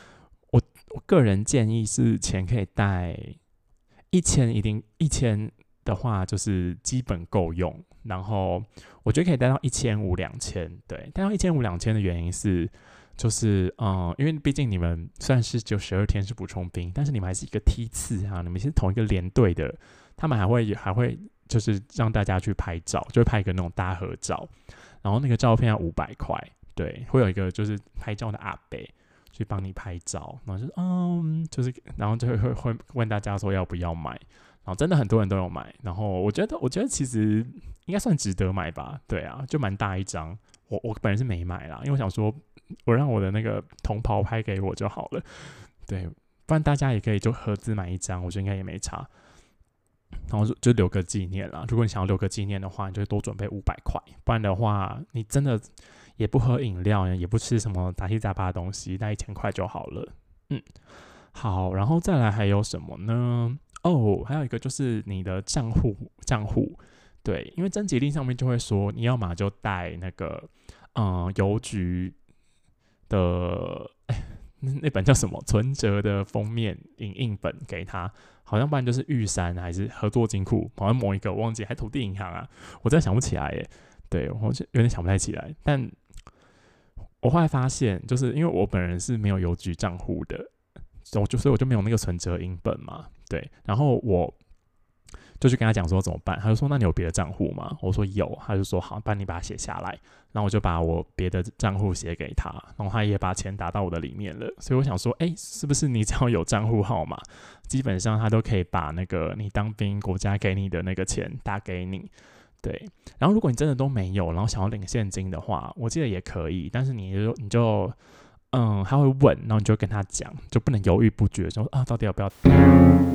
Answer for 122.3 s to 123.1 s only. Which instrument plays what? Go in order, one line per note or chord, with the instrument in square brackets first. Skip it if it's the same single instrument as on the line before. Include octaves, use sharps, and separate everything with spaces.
[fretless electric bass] F2 C#3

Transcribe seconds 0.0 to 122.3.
我我个人建议是钱可以带一千，一定一千的话就是基本够用，然后我觉得可以带到一千五两千，对，带到一千五两千的原因是，就是嗯，因为毕竟你们算是就十二天是补充兵，但是你们还是一个梯次啊，你们是同一个连队的，他们还会还会。就是让大家去拍照，就会拍一个那种大合照，然后那个照片要五百块，对，会有一个就是拍照的阿伯去帮你拍照，然后就嗯，就是然后就会会会问大家说要不要买，然后真的很多人都有买，然后我觉得我觉得其实应该算值得买吧，对啊，就蛮大一张，我我本人是没买啦，因为我想说我让我的那个同袍拍给我就好了，对，不然大家也可以就合资买一张，我觉得应该也没差。然后就留个纪念啦。如果你想要留个纪念的话，你就多准备五百块。不然的话，你真的也不喝饮料，也不吃什么杂七杂八的东西，带一千块就好了。嗯，好，然后再来还有什么呢？哦，还有一个就是你的账户账户。对，因为征集令上面就会说，你要么就带那个嗯邮局的。那本叫什么？存折的封面影印本给他，好像不然就是玉山还是合作金库，好像某一个我忘记，还土地银行啊，我真的想不起来耶。对我就有点想不太起来。但我后来发现，就是因为我本人是没有邮局账户的，我就所以我就没有那个存折影本嘛。对，然后我。就去跟他讲说怎么办，他就说那你有别的账户吗？我说有，他就说好，帮你把它写下来。然后我就把我别的账户写给他，然后他也把钱打到我的里面了。所以我想说，哎，是不是你只要有账户号码，基本上他都可以把那个你当兵国家给你的那个钱打给你？对。然后如果你真的都没有，然后想要领现金的话，我记得也可以，但是你就你就。嗯，他会问，然后你就跟他讲，就不能犹豫不决，说啊，到底要不要？